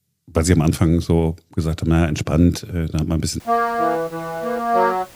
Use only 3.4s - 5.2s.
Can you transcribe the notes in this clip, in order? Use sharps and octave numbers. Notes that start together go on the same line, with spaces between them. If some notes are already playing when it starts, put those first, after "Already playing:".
A#3
E3
E3
A#3
F#3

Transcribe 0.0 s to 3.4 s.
weil Sie am Anfang so gesagt haben, naja, entspannt, äh, da haben wir ein bisschen